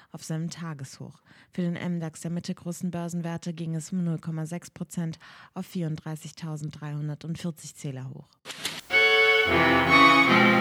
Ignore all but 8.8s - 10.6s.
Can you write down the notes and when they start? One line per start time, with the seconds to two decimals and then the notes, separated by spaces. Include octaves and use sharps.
8.91 A4 C#5 F#5
9.48 F2 C3 E3
9.88 C#3 E3 C#6 D#6
10.27 B2 F3 G#3 C4 G4